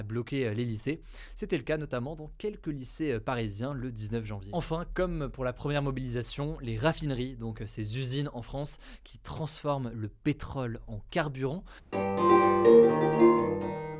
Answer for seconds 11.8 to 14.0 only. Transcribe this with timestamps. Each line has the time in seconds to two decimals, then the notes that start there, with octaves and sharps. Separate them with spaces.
11.93 G2 G4
12.17 F3
12.29 G4
12.41 G2
12.65 D#2 A#4
12.83 G4
12.89 D#3
13.01 G4
13.13 D#2 G4
13.19 F4
13.37 G2
13.61 D#3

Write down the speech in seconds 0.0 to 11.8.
bloquer euh, les lycées. C'était le cas notamment dans quelques lycées euh, parisiens le 19 janvier. Enfin, comme pour la première mobilisation, les raffineries, donc ces usines en France qui transforment le pétrole en carburant,